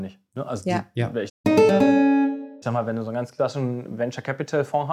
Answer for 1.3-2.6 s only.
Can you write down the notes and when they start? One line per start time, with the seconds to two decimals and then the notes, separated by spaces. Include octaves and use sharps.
1.46 D#4
1.57 A4
1.69 G3
1.80 C#4